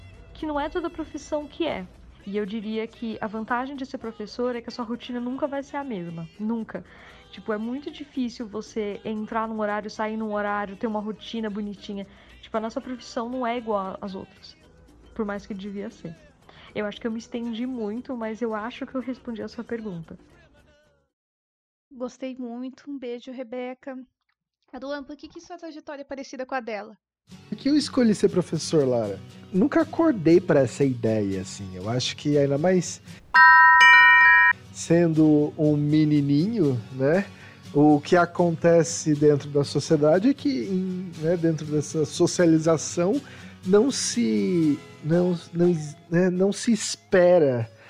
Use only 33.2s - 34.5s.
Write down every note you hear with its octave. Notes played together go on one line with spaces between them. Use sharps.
B5 E6 G6 A#6
A#6 D7 F#7
F#6
G#6 A#6